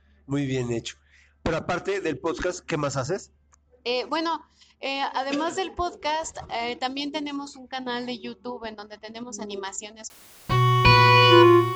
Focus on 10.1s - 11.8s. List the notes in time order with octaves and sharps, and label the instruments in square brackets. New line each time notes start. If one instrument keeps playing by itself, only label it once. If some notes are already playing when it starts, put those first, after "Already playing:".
[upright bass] B2 [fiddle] F#4
[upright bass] A#2 A3 [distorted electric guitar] B4
[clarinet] F4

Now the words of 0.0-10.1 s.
muy bien hecho. Pero aparte del podcast, ¿qué más haces? Eh, bueno, eh, además del podcast, eh, también tenemos un canal de YouTube en donde tenemos animaciones